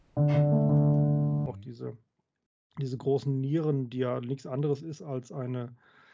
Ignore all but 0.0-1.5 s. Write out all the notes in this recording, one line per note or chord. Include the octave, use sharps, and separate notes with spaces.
D3
D3
A3
D3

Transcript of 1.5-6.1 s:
auch diese, diese großen Nieren, die ja nichts anderes ist als eine